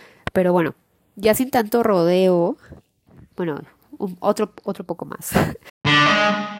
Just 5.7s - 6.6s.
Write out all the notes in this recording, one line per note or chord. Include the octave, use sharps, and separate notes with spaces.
D3
G#3